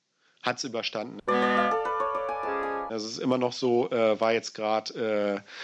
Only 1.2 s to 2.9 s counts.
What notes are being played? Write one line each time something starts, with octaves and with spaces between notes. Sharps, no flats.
B2 G#3 B3 D5
D5
F5
A4
B4
C#5
D5
G#5
F3 G#3 C#4 G#4 A5
G#5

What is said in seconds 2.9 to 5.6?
Also es ist immer noch so, äh, war jetzt gerade äh,